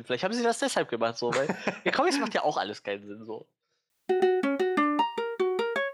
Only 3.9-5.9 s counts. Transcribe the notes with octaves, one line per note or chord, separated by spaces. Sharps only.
F#4
F#4
C#4
F#4
D4
A#5
A#4
F#4
A#4
C#5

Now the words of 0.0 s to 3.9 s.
Vielleicht haben sie das deshalb gemacht, so, weil in Comics macht ja auch alles keinen Sinn, so.